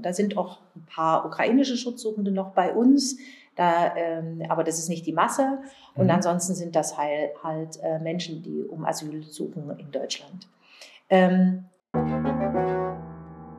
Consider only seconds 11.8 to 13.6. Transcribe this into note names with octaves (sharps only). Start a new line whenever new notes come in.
D#2 B2 B3
C3 C4
C#3 C4 C#4
G3 G4
E3 F#3 F#4